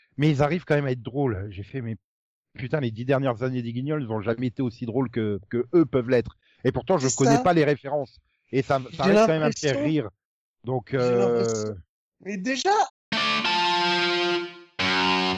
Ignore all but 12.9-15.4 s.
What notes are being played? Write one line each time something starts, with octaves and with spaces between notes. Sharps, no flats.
A3 D5
F4 A5
F#2